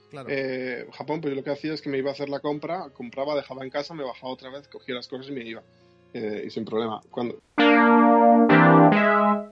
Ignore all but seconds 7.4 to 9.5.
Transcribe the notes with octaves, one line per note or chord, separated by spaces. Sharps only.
A#3 D4
E3 A#3 C4 D4 G4
G#3 E5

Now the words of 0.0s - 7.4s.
Claro. Eh, Japón, pues yo lo que hacía es que me iba a hacer la compra, compraba, dejaba en casa, me bajaba otra vez, cogía las cosas y me iba. Eh, y sin problema. Cuando,